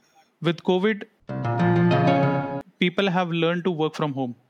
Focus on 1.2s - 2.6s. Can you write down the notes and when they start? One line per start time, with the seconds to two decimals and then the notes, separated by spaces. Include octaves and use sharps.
1.29 C2
1.44 A#2
1.59 F3
1.76 F3
1.91 C#3 D#5
2.07 C#4 C#5
2.23 C#3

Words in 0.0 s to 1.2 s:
with COVID,